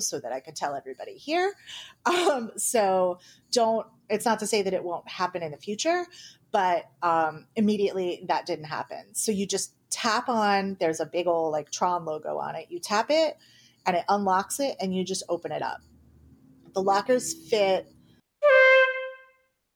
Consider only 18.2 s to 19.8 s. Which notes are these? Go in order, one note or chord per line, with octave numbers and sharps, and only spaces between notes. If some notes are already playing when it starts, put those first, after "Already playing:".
D5
C5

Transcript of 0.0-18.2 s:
so that I could tell everybody here. Um, so don't. It's not to say that it won't happen in the future, but um, immediately that didn't happen. So you just tap on. There's a big old like Tron logo on it. You tap it, and it unlocks it, and you just open it up. The lockers fit